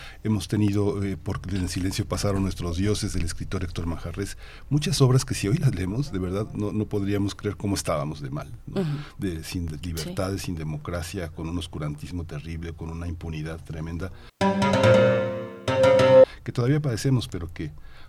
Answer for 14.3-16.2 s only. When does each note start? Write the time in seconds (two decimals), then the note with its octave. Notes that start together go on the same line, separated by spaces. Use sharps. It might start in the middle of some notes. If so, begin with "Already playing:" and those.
14.41 G3
14.62 C#3
14.73 C3
14.83 A#2
14.94 A#2
15.68 C3
15.83 C#3
15.99 C3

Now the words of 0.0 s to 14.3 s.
hemos tenido, eh, porque en silencio pasaron nuestros dioses, del escritor Héctor Manjarres, muchas obras que si hoy las leemos, de verdad no, no podríamos creer cómo estábamos de mal, de, sin libertades, sin democracia, con un oscurantismo terrible, con una impunidad tremenda,